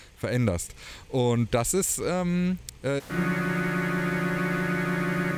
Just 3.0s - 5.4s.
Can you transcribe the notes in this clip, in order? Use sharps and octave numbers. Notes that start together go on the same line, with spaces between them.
D3 F3 F#3 C#4 D#4